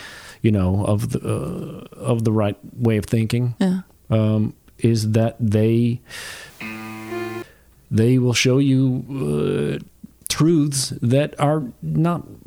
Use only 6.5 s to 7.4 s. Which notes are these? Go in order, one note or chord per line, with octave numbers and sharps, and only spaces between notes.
A2
F4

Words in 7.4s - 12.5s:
they will show you uh, truths that are not